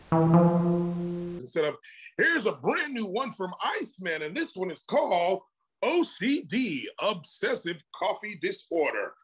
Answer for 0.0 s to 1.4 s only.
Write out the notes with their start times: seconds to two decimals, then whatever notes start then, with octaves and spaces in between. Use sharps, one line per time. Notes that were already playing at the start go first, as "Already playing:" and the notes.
0.12 E3
0.33 F3